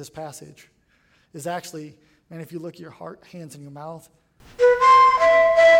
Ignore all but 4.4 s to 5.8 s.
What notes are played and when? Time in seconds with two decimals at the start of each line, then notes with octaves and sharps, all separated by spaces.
4.60 B4
4.80 C6
5.20 E5
5.56 E5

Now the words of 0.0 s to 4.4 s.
this passage is actually, man, if you look at your heart, hands, and your mouth,